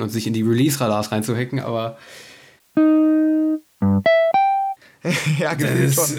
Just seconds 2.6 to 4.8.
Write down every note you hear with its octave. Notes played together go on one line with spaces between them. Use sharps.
D#4
G2
E5
G5